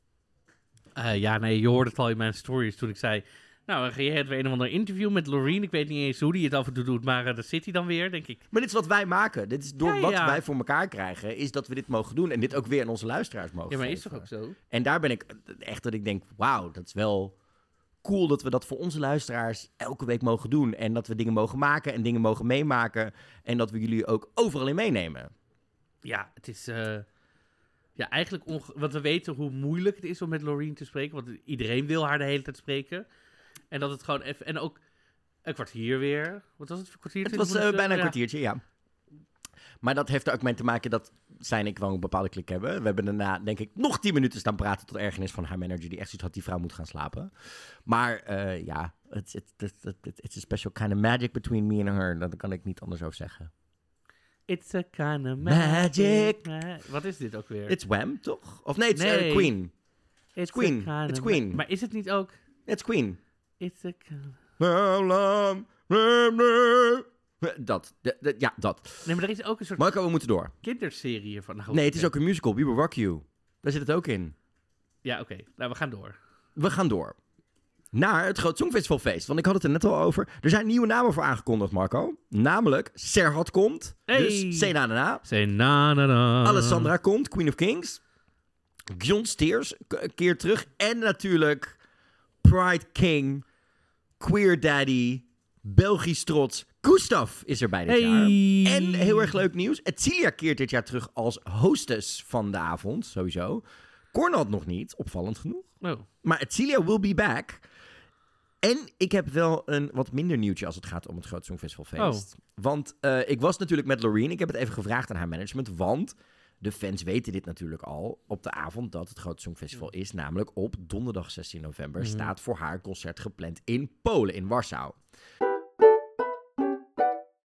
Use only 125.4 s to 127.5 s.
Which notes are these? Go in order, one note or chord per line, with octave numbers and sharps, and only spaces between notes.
E4 G4 B4
F#4 A4 D5
B4 E5 B5
C#4 G4 C#5
E4 B4 D5 F#5